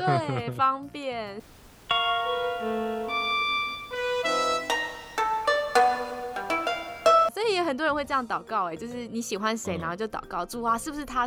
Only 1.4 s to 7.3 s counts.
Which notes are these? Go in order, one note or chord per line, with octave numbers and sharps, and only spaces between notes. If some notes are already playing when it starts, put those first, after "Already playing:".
A#4 F5 C#6
B4
A3
D6
B4
F3 C4 D#4 B4 E5
A#5
A4
D5
B3
G3
E4
F5
E5